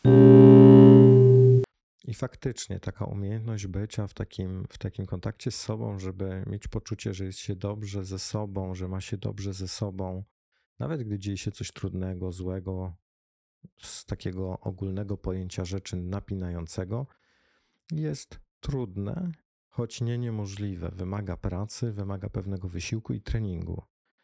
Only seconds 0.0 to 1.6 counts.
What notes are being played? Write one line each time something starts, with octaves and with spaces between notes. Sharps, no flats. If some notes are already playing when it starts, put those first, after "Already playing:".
C#2 B2 G4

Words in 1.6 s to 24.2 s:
I faktycznie taka umiejętność bycia w takim, w takim kontakcie z sobą, żeby mieć poczucie, że jest się dobrze ze sobą, że ma się dobrze ze sobą, nawet gdy dzieje się coś trudnego, złego, z takiego ogólnego pojęcia rzeczy napinającego, jest trudne, choć nie niemożliwe. Wymaga pracy, wymaga pewnego wysiłku i treningu.